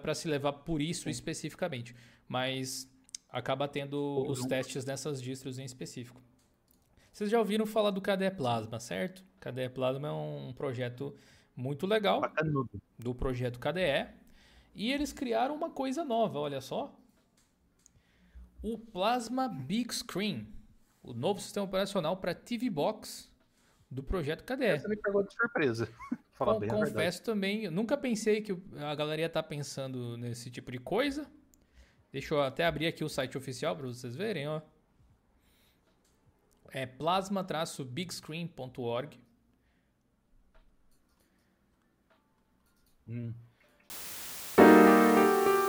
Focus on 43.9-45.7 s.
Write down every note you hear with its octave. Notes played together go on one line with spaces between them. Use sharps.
G3 A#3 D#4 F#4 A4
G4
G4
G4